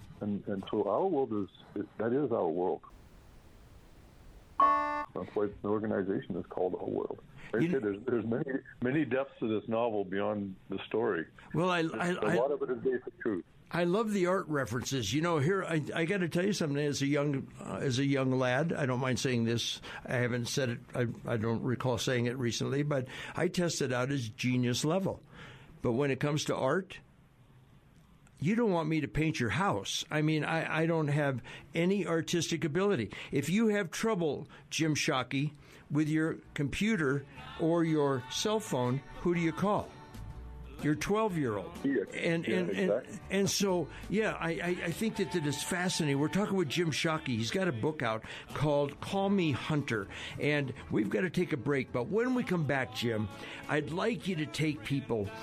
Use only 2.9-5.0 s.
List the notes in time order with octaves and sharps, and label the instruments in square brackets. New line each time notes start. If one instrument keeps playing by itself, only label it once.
[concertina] D4 [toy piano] E5 C#6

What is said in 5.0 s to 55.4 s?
That's why the organization is called our world. You know- there's there's many many depths to this novel beyond the story. Well, I, A I, lot of it is basic truth. I love the art references. You know, here I, I got to tell you something. As a young uh, as a young lad, I don't mind saying this. I haven't said it. I, I don't recall saying it recently, but I tested out as genius level. But when it comes to art, you don't want me to paint your house. I mean, I, I don't have any artistic ability. If you have trouble, Jim Shockey, with your computer or your cell phone, who do you call? Your 12 year old. Yeah, And, yeah, and, exactly. and, and so, yeah, I, I, I think that that is fascinating. We're talking with Jim Shockey. He's got a book out called Call Me Hunter. And we've got to take a break. But when we come back, Jim, I'd like you to take people